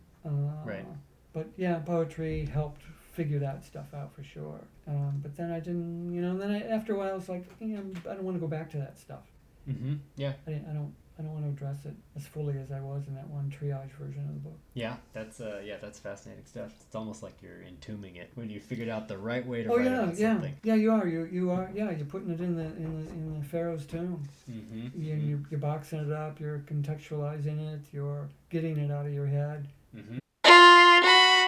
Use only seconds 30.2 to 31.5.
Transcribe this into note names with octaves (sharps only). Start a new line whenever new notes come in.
F4
F#4 B5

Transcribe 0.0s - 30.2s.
Uh, Right. But yeah, poetry helped figure that stuff out for sure. Um, but then I didn't, you know, And then I, after a while I was like, know, I don't want to go back to that stuff. Mm-hmm. Yeah. I, didn't, I don't, I don't want to address it as fully as I was in that one triage version of the book. Yeah. That's uh, yeah, that's fascinating stuff. It's almost like you're entombing it when you figured out the right way to Oh write yeah, about yeah, something. yeah. You are, you, you are, yeah. You're putting it in the in the in the pharaoh's tomb. Mm-hmm. You, you're, you're boxing it up. You're contextualizing it. You're getting it out of your head Mm-hmm.